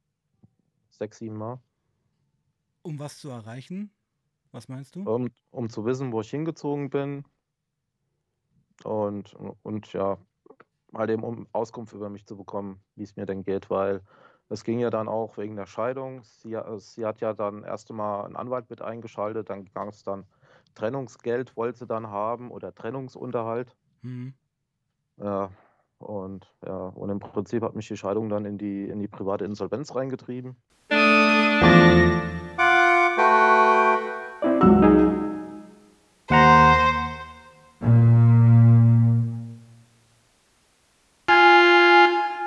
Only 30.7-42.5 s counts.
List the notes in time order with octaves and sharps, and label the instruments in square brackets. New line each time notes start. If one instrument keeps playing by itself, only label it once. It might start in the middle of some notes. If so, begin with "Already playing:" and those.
[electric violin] A3 D#6 [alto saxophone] D4
[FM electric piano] E2 A6 [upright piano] F3 D6 [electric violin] A3 A#6
[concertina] F4 F#5 D6
A3 F#4 B4 G5
[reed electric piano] C4 E4 D5
[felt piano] C#2 F#3 E6 [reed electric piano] F#4
[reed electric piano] D#4 G#4
[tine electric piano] D#2 F#5 A#5 [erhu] C5
[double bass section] A#2
[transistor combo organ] F4 [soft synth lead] G#5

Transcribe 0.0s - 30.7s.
Sechs, sieben Mal. Um was zu erreichen? Was meinst du? Um, um zu wissen, wo ich hingezogen bin. Und, und ja, halt eben um Auskunft über mich zu bekommen, wie es mir denn geht, weil es ging ja dann auch wegen der Scheidung. Sie, sie hat ja dann erst einmal einen Anwalt mit eingeschaltet, dann ging es dann Trennungsgeld wollte sie dann haben oder Trennungsunterhalt. Mhm. Ja, und ja, und im Prinzip hat mich die Scheidung dann in die, in die private Insolvenz reingetrieben.